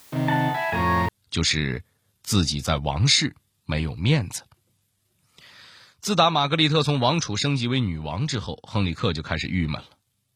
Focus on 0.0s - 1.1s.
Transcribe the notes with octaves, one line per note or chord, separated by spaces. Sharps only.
C3 D#3
F#5 A5
E5 G#5 B5
F2 A2 C#5 G#5 A#5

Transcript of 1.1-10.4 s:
就是自己在王室没有面子。自打玛格丽特从王储升级为女王之后，亨利克就开始郁闷了，